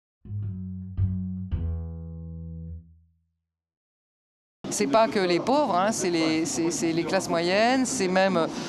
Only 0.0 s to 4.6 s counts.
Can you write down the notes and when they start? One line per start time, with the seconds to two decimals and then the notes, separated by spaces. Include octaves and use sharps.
0.25 G#2
0.42 F#2
0.97 F#2
1.51 E2